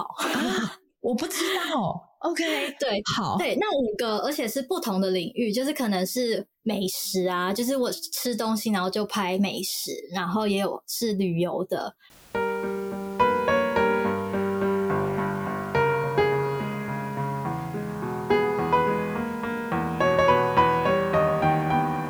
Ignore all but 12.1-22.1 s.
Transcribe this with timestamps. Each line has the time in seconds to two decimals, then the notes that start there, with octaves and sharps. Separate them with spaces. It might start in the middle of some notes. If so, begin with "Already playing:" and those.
12.34 G3 A#4
12.63 G3
12.92 G3
13.19 A#3 B4
13.48 A#3 C#5
13.76 G3 A#4
14.05 G2
14.33 G3
14.61 G3
14.90 G1
15.18 G2
15.46 G1
15.75 C#3 A#4
16.04 C#3
16.18 G#4
16.32 C#3
16.60 G#3
16.88 C#3
17.17 C#3
17.45 E2
17.74 G#3
18.02 B2
18.30 B3 G#4
18.59 E2
18.72 B4
18.87 G#3
19.15 A#3
19.43 A#3
19.72 E2
20.00 B2 C#5
20.19 C#5
20.28 B2 B4
20.57 E2 B4
20.85 G3 C#5
21.13 D#2 D#5
21.42 D#3 G5
21.70 B3 G5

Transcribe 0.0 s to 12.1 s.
啊我不知道，OK，对，好，对，那五个，而且是不同的领域，就是可能是美食啊，就是我吃东西，然后就拍美食，然后也有是旅游的，